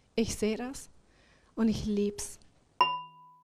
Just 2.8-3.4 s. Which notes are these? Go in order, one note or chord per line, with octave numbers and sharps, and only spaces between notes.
B5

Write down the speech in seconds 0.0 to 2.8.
Ich sehe das und ich liebe es.